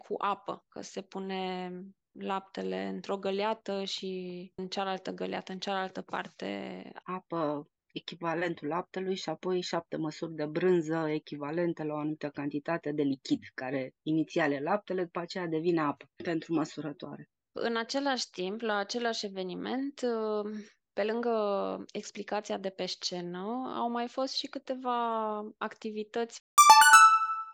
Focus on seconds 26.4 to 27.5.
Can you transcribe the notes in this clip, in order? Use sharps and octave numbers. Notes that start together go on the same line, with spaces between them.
D6
A5
F#6
E6